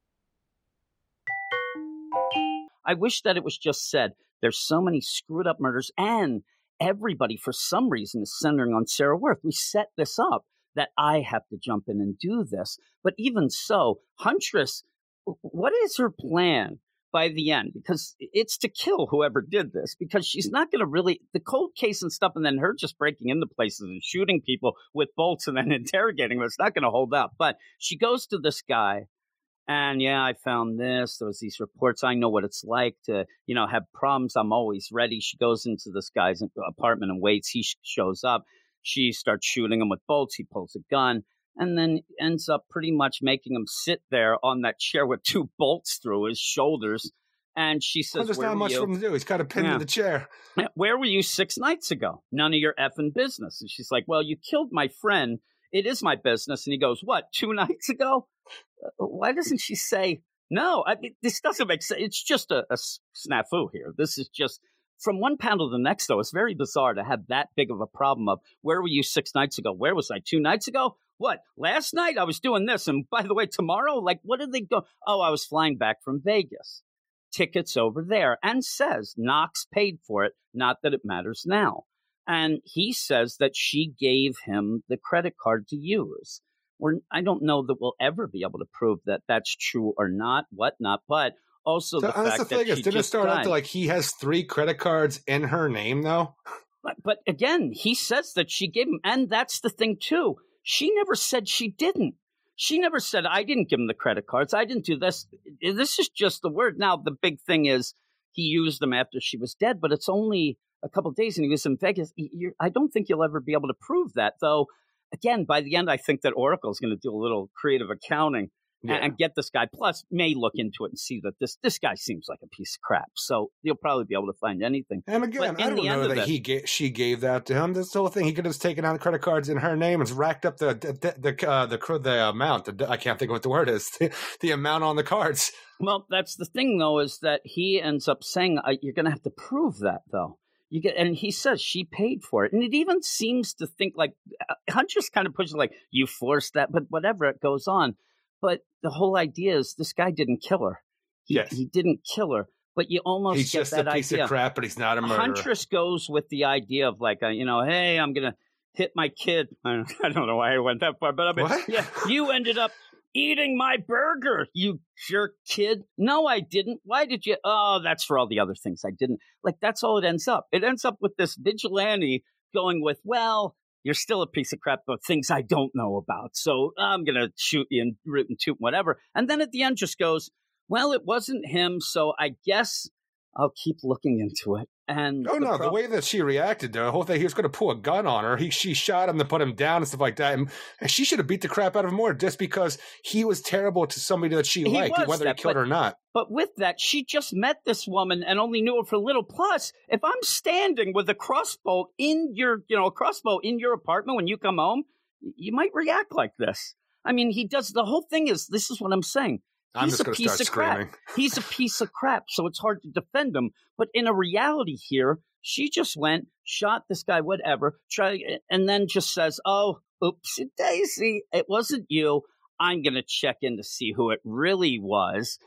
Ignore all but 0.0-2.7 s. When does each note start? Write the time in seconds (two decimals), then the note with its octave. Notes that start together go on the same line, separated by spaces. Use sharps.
1.27 G5 B6
1.51 B4 C#6 F#6 A#6 C7 G7
1.75 D#4
2.12 C5 F5 G5 B5
2.31 D#4 G5 D#7 F7 G7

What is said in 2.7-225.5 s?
I wish that it was just said. There's so many screwed up murders, and everybody, for some reason, is centering on Sarah Worth. We set this up that I have to jump in and do this. But even so, Huntress, what is her plan? by the end because it's to kill whoever did this because she's not going to really the cold case and stuff and then her just breaking into places and shooting people with bolts and then interrogating them it's not going to hold up but she goes to this guy And yeah, I found this. There was these reports. I know what it's like to, you know, have problems. I'm always ready. She goes into this guy's apartment and waits. He sh- shows up. She starts shooting him with bolts. He pulls a gun and then ends up pretty much making him sit there on that chair with two bolts through his shoulders. And she Well, says, there's not much you?" for him to do. He's kind of pinned Yeah. to the chair. Where were you six nights ago? None of your effing business. And she's like, Well, you killed my friend. It is my business. And he goes, What, two nights ago? Uh, Why doesn't she say, No, I mean, this doesn't make sense. It's just a snafu here. This is just from one panel to the next, though. It's very bizarre to have that big of a problem of where were you six nights ago? Where was I two nights ago? What? Last night I was doing this. And by the way, tomorrow, like, what did they go? Oh, I was flying back from Vegas tickets over there and says Knox paid for it, not that it matters now. And he says that she gave him the credit card to use. We're, I don't know that we'll ever be able to prove that that's true or not, whatnot, but also So, the uh, that's fact the thing that is, she didn't it start out to like he has three credit cards in her name though? But, but again, he says that she gave him, and that's the thing too. She never said she didn't. She never said I didn't give him the credit cards. I didn't do this. This is just the word. Now the big thing is he used them after she was dead, but it's only a couple of days, and he was in Vegas. You're, I don't think you'll ever be able to prove that, though. Again, by the end, I think that Oracle is going to do a little creative accounting Yeah. and, and get this guy. Plus, may look into it and see that this this guy seems like a piece of crap. So you'll probably be able to find anything. And again, But I don't the know that it- he gave, she gave that to him. This whole thing, he could have taken out the credit cards in her name and racked up the the the uh, the, the amount. The, I can't think of what the word is. The, the amount on the cards. Well, that's the thing, though, is that he ends up saying you're going to have to prove that, though. You get, and he says she paid for it, and it even seems to think like uh, Huntress kind of pushes like you forced that, but whatever it goes on. But the whole idea is this guy didn't kill her. He, Yes. he didn't kill her, but you almost He's just that a piece idea. of crap, but he's not a murderer. Huntress goes with the idea of like, uh, you know, hey, I'm gonna hit my kid. I don't, I don't know why I went that far, but I mean, What? yeah, you ended up eating my burger, you jerk kid. No, I didn't. Why did you? Oh, that's for all the other things I didn't. Like that's all it ends up. It ends up with this vigilante going with, well. You're still a piece of crap, but things I don't know about. So I'm going to shoot you and root and toot, whatever. And then at the end just goes, well, it wasn't him. So I guess I'll keep looking into it. And Oh the no! pro- the way that she reacted, the whole thing, he was going to pull a gun on her. He, she shot him to put him down and stuff like that. And, and she should have beat the crap out of him more, just because he was terrible to somebody that she He liked, whether that, he killed but- her or not. But with that, she just met this woman and only knew her for a little. Plus, if I'm standing with a crossbow in your, you know, a crossbow in your apartment when you come home, you might react like this. I mean, he does the whole thing is this is what I'm saying. I'm He's just a piece start of crap. He's a piece of crap, so it's hard to defend him. But in a reality here, she just went, shot this guy, whatever, try, and then just says, "Oh, oopsie daisy, it wasn't you." I'm going to check in to see who it really was.